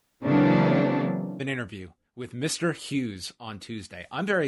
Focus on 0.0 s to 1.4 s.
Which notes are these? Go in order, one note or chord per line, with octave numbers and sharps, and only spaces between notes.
C#3 E3 F#3 A#3 C4 D4